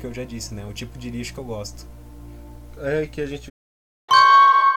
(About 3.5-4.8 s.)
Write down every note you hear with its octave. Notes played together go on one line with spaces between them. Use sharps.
C6 C#6 G6